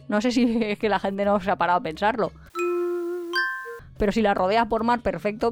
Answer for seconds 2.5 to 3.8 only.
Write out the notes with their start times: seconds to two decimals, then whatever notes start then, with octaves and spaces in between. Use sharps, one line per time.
2.55 F4 E6 D#7
3.33 C6 G6 A6
3.65 A#4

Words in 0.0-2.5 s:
No sé si es que la gente no se ha parado a pensarlo.